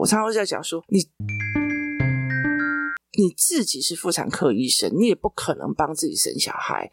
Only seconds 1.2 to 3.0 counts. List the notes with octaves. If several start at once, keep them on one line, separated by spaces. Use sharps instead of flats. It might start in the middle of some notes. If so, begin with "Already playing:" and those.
Already playing: G#2
D7
G#6 C7
D4
D7
G#6 C7
C3 G#6 C7
G6 A#6
D4
F6 G#6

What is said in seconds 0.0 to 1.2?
我常常会在讲说你。